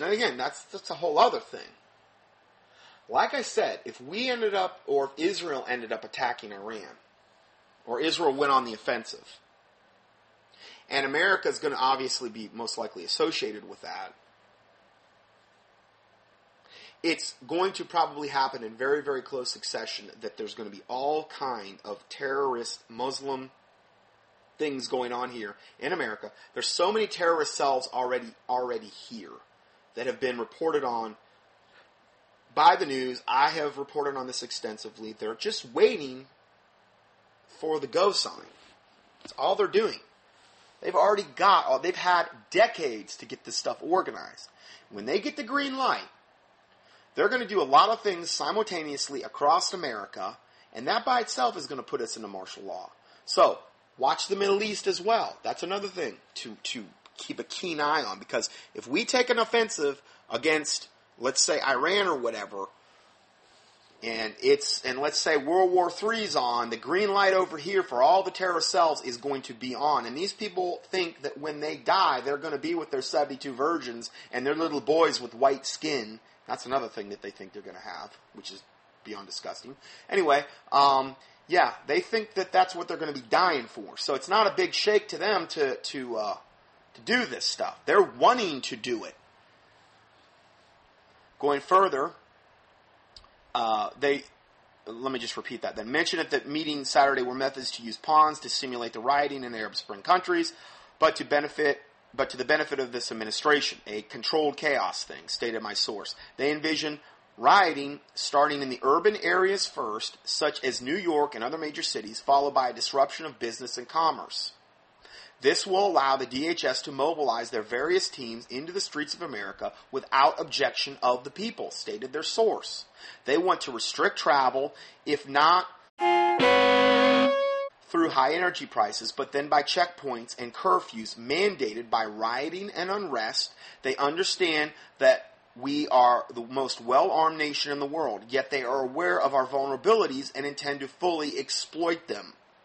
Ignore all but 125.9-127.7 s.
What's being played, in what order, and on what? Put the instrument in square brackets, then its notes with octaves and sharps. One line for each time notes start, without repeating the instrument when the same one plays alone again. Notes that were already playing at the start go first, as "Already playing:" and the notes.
[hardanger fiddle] F4 [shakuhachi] G#5
[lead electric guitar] C4 F#5 [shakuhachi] B4 [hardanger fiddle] C#5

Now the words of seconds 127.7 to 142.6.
through high energy prices, but then by checkpoints and curfews mandated by rioting and unrest. They understand that we are the most well armed nation in the world, yet they are aware of our vulnerabilities and intend to fully exploit them.